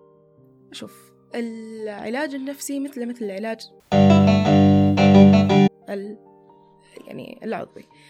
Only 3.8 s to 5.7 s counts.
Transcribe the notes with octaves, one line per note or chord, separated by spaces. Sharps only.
G2 D3
E4
A3
G2 D3
G2 D3 C4
G3
A3
D3 G3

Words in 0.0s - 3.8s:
شوف العلاج النفسي مثل مثل العلاج